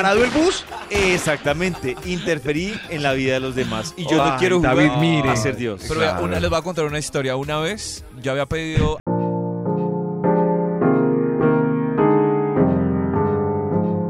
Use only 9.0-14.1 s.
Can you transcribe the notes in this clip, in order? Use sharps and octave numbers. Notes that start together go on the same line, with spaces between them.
A#2 F3 A#3 D4
D3 F3 G#3
F3 G#3 D4 G4
C3 D#3 A#3 F4 G#4
C3 D#3 A#3
D3 G#3 D#4 G#4
F2 C3 D#3 G3
G2 D3 G#3
G#2 F3 G#3